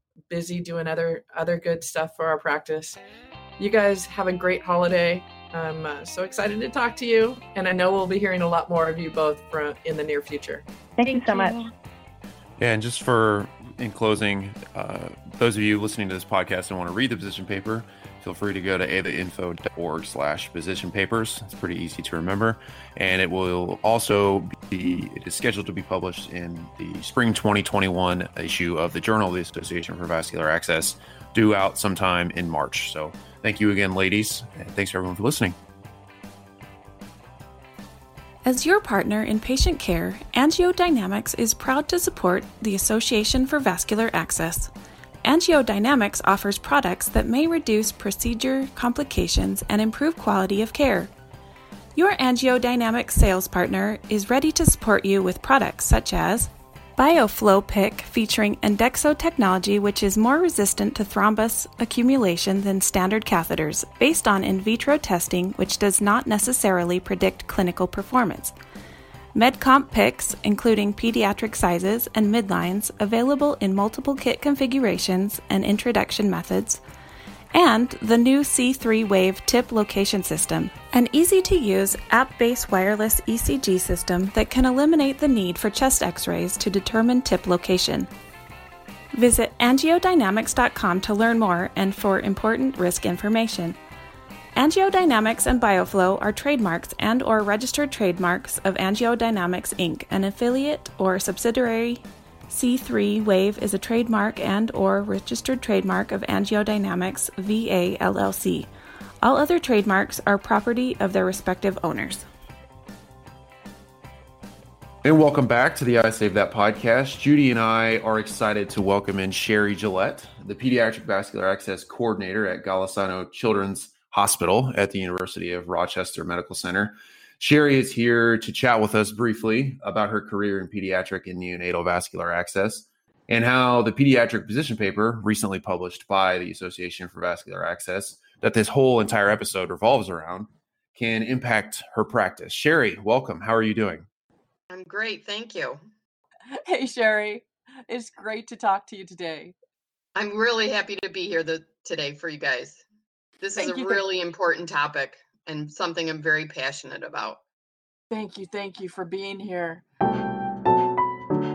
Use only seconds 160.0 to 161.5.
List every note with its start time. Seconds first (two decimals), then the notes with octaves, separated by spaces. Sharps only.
160.01 C2 B2 A3 G5
160.65 B2 F#3 C4 F#4 A4 A5
160.97 B5
161.30 D3 F#3 A3 D4